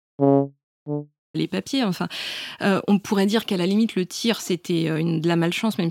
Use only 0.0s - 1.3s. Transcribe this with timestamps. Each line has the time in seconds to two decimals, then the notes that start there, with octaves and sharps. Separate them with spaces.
0.20 C#3
0.88 D3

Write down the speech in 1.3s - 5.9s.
les papiers. Enfin, euh, on pourrait dire qu'à la limite le tir c'était euh, de la malchance, même